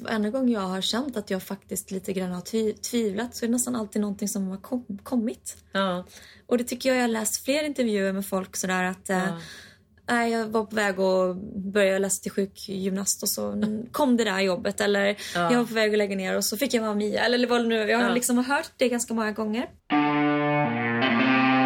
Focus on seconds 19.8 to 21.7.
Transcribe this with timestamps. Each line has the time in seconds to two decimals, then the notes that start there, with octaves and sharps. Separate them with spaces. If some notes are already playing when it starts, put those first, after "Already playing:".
19.92 D3
20.64 A#2
21.02 C3
21.09 A#2
21.19 C3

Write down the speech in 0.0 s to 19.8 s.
Varenda gång jag har känt att jag faktiskt lite grann har tvi, tvivlat så är det nästan alltid någonting som har kom, kommit. Ja. Och det tycker jag, jag har läst fler intervjuer med folk sådär att eh, Ja. Nej, jag var på väg att börja läsa till sjukgymnast och så kom det där jobbet. Eller Ja. jag var på väg att lägga ner och så fick jag Mamma Mia. Eller vad det nu Jag har Ja. liksom hört det ganska många gånger.